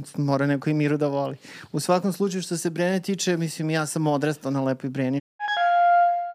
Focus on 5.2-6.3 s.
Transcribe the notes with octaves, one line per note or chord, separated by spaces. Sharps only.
G#5
G#6
F5